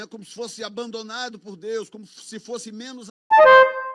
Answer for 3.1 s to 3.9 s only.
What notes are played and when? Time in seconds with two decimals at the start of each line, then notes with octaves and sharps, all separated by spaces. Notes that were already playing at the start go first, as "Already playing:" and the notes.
3.32 A5
3.39 D#5
3.45 C5